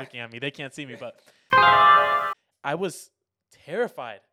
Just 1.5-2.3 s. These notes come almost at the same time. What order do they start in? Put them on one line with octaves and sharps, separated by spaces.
C5 G#4 F5 E5 D5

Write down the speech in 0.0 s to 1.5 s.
looking at me. They can't see me, but